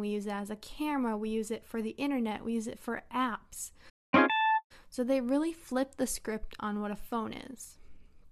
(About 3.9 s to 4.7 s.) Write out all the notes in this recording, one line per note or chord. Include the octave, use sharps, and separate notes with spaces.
C4 C#4 D#4 F4 G#4
A5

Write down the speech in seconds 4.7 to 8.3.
So they really flip the script on what a phone is.